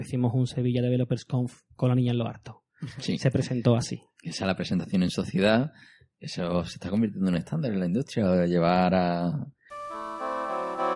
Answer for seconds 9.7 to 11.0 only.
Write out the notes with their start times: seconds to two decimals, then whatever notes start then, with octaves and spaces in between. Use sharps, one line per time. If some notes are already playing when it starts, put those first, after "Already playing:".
Already playing: D5
9.90 A3 E4
10.19 A3 C4 E4
10.48 F#3 C4 E4
10.77 F#3 C4 E4 D5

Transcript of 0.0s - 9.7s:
Hicimos un Sevilla Developers Conf con la niña en lo harto. Sí, Se presentó así. esa es la presentación en sociedad. Eso se está convirtiendo en un estándar en la industria, llevar a,